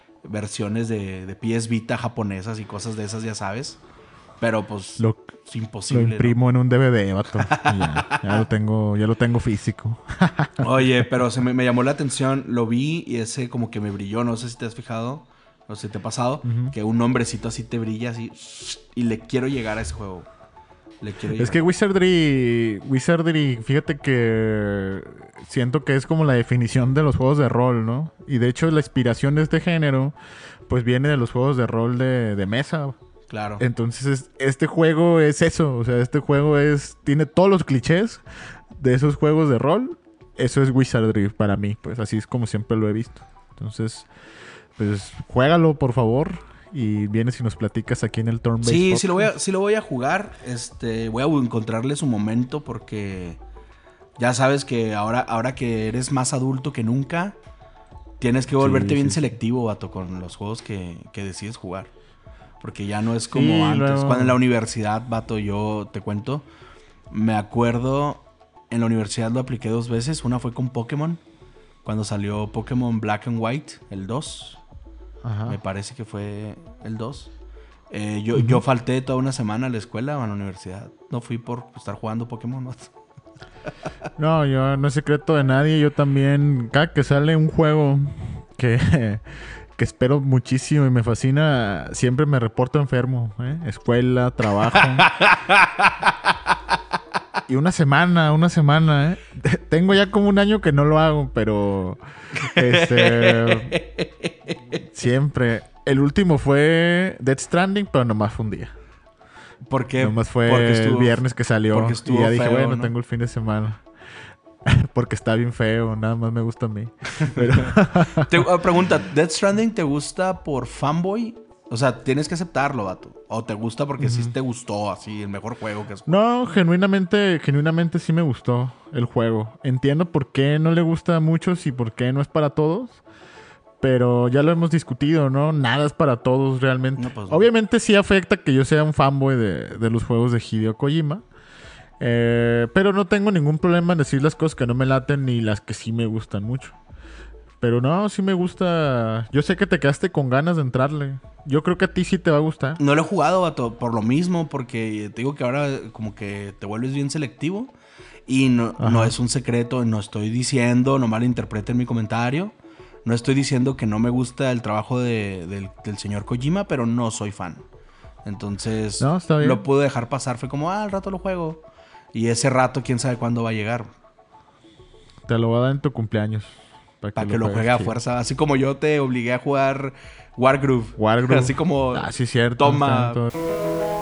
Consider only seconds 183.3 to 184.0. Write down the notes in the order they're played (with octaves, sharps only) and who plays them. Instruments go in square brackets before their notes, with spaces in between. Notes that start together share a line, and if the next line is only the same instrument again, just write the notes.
[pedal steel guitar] E3
G#3
E3
G#3